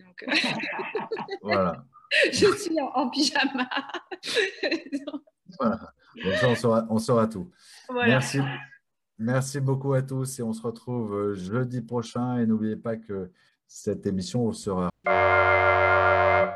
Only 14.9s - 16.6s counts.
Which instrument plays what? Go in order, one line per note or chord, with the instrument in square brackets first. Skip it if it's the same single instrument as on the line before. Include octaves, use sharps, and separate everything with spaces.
[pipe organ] F#2 [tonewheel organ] D5 F5 C6